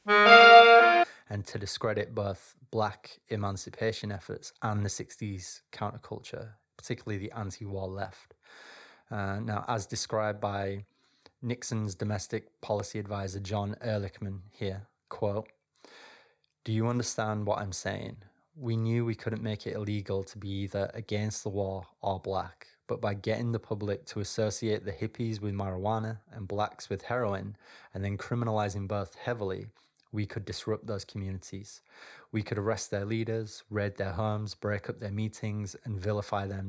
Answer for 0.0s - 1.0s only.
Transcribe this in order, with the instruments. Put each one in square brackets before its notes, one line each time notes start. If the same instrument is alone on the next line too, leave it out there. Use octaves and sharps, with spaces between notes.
[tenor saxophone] G#3
[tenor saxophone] A#3 [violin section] F5
[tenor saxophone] F4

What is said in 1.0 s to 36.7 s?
and to discredit both black emancipation efforts and the 60s counterculture, particularly the anti war left. Uh, now, as described by Nixon's domestic policy advisor, John Ehrlichman, here, quote, Do you understand what I'm saying? We knew we couldn't make it illegal to be either against the war or black but by getting the public to associate the hippies with marijuana and blacks with heroin, and then criminalizing both heavily, we could disrupt those communities. We could arrest their leaders, raid their homes, break up their meetings, and vilify them